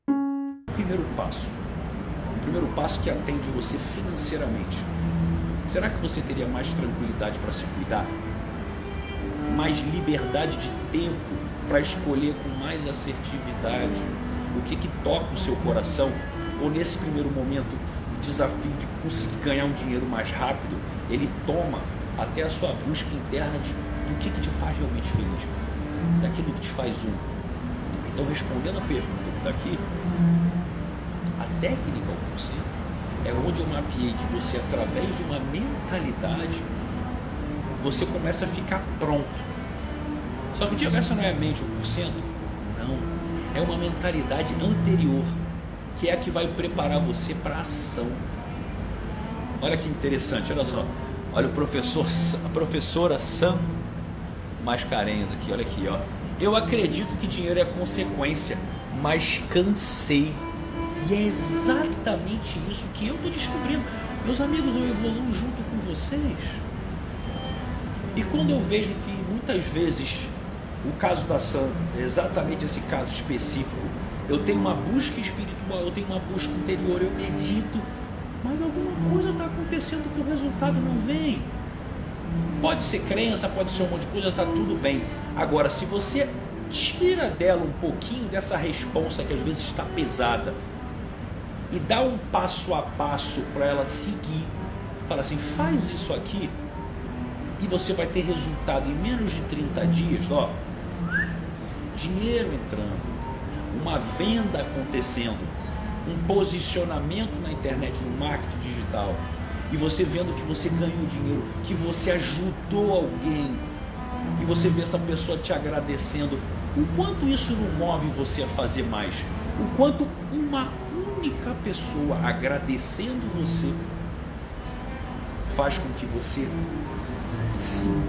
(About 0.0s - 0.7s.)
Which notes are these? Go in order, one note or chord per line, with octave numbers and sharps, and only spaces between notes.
C#4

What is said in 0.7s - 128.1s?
primeiro passo, um primeiro passo que atende você financeiramente, será que você teria mais tranquilidade para se cuidar? Mais liberdade de tempo para escolher com mais assertividade o que, que toca o seu coração? Ou nesse primeiro momento, o desafio de conseguir ganhar um dinheiro mais rápido, ele toma até a sua busca interna de do que, que te faz realmente feliz, daquilo que te faz um. Então, respondendo a pergunta que está aqui, a técnica 1% é onde eu mapeei que você, através de uma mentalidade, você começa a ficar pronto. Só que, Diego, essa não é a mente 1%? Não. É uma mentalidade anterior, que é a que vai preparar você para a ação. Olha que interessante, olha só. Olha o professor, a professora Sam Mascarenhas aqui, olha aqui, ó. Eu acredito que dinheiro é consequência, mas cansei. E é exatamente isso que eu estou descobrindo. Meus amigos, eu evoluo junto com vocês. E quando eu vejo que muitas vezes o caso da Sandra, é exatamente esse caso específico. Eu tenho uma busca espiritual, eu tenho uma busca interior, eu medito, mas alguma coisa está acontecendo que o resultado não vem. Pode ser crença, pode ser um monte de coisa, está tudo bem. Agora, se você tira dela um pouquinho dessa responsa que às vezes está pesada e dá um passo a passo para ela seguir, fala assim, faz isso aqui e você vai ter resultado em menos de 30 dias, ó. Dinheiro entrando, uma venda acontecendo, um posicionamento na internet, no marketing digital, e você vendo que você ganhou dinheiro, que você ajudou alguém, e você vê essa pessoa te agradecendo, o quanto isso não move você a fazer mais? O quanto uma única pessoa agradecendo você faz com que você se